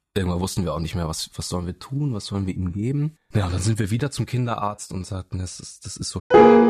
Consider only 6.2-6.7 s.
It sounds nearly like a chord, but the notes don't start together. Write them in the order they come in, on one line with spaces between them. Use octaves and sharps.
B4 G#4 A#3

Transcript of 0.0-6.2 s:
Irgendwann wussten wir auch nicht mehr, was, was sollen wir tun, was sollen wir ihm geben. Ja, und dann sind wir wieder zum Kinderarzt und sagten, das ist, das ist so